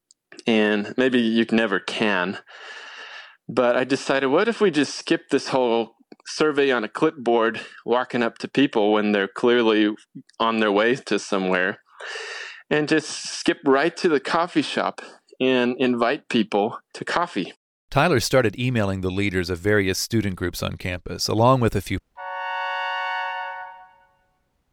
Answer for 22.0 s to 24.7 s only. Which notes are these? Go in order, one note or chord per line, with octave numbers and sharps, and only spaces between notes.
C#5 F#5 A5 A#5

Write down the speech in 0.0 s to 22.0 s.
And maybe you never can. But I decided, what if we just skip this whole survey on a clipboard walking up to people when they're clearly on their way to somewhere and just skip right to the coffee shop and invite people to coffee. Tyler started emailing the leaders of various student groups on campus, along with a few